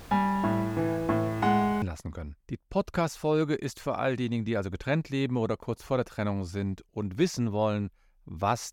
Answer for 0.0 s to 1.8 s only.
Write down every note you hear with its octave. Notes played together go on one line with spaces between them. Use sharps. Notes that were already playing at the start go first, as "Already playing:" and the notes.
G3 G#5
A2
E3
A2
G#3 F#5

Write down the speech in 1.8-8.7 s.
lassen können. Die Podcast-Folge ist für all diejenigen, die also getrennt leben oder kurz vor der Trennung sind und wissen wollen, was